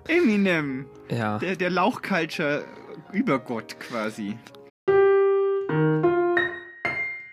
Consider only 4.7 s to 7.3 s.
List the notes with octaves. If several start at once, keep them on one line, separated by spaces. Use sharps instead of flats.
G4
D#3
F4
A#6
C7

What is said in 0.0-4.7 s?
Eminem. Ja. Der, der Lauchculture-Übergott quasi.